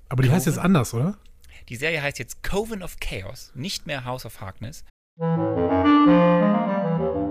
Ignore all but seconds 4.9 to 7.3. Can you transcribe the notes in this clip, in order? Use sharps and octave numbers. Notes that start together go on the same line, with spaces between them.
E3
A2
F2
F#2
D4
F3
G#3
A#3
G3
E3
D#2
G2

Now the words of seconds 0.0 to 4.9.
Aber die heißt jetzt Coven. anders, oder? Die Serie heißt jetzt Coven of Chaos, nicht mehr House of Harkness.